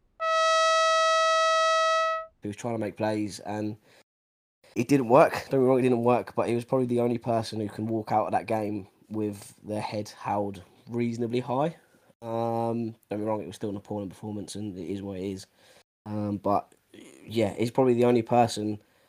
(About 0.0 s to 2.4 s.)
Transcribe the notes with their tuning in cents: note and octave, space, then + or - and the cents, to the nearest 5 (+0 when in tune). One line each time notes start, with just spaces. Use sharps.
E5 -35